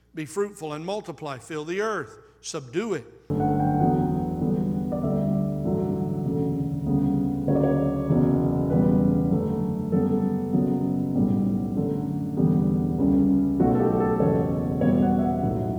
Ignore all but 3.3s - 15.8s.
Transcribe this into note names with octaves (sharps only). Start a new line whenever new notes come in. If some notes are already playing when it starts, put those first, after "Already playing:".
Already playing: G1 F#2 D3 A3
F#5
G5
E2 D3 F#3 B3 F#5
E2 D3 G3 B3
D5
D2 D3 G3 E5
A1 G2 D3 F#3
E1 D2 C#3
D2 C#3 G3 B3
D2 C#3 F#3 C#5
D5
C#5
F#1 E2 B2 F#3 B3
E1 E2 C#3 G3 B3 B4
F#2 D3 A3
F#2 C#3 G3 B3 A4
F#1 F#2 C#3 F#3 B3
B1 A2 G3 B3
F#2 D3 A3
E1 E2 D3 G3 B3 G4
C#2 C#3 G3
B1 B2 A3 F#4
A4
G4
A4
F#1 E2 B2 C#5
E2 B2 G3 B3 C#5
F#5
E5
F#5
B1 A2 F#3 E5